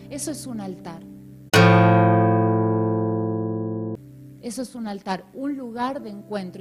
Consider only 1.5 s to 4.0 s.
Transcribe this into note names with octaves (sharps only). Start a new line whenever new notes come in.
A2 F3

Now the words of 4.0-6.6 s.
Eso es un altar, un lugar de encuentro.